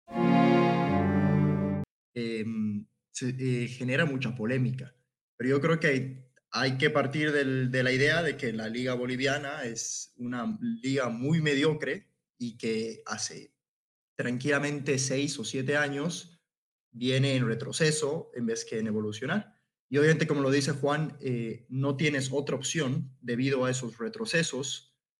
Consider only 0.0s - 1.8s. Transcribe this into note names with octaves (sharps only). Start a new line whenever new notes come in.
C#3 F3 A#3 C#4 F4
F#2 D3 G3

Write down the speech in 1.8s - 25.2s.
em, se, eh, genera mucha polémica. Pero yo creo que hay, hay que partir del, de la idea de que la liga boliviana es una liga muy mediocre y que hace tranquilamente seis o siete años viene en retroceso en vez que en evolucionar. Y obviamente, como lo dice Juan, eh, no tienes otra opción debido a esos retrocesos,